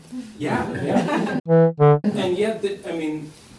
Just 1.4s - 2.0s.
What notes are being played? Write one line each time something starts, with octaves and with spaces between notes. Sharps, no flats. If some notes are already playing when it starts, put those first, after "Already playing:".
E3
D3